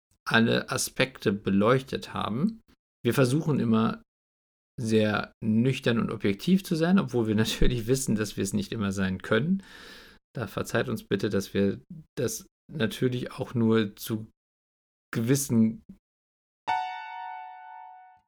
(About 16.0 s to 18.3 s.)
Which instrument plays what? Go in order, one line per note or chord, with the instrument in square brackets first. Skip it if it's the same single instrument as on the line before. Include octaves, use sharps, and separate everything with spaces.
[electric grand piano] F#5 A5 A#5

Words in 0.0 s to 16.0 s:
alle Aspekte beleuchtet haben. Wir versuchen immer sehr nüchtern und objektiv zu sein, obwohl wir natürlich wissen, dass wir es nicht immer sein können. Da verzeiht uns bitte, dass wir das natürlich auch nur zu gewissen,